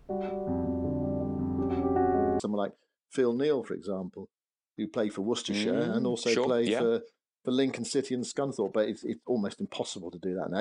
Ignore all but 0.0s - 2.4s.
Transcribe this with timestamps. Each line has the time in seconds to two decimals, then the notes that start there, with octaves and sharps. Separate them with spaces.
0.09 G3 F#4
0.28 G3
0.47 F2
0.64 F2
0.84 D3
1.02 G3
1.21 G3
1.39 F2
1.58 C#4 G4
1.70 F#4
1.77 C#4
1.82 G4
1.96 C#4 F#4
2.13 G#3